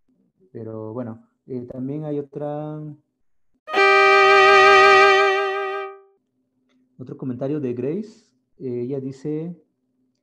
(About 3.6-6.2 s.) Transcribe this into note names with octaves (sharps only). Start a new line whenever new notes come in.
G4 D#5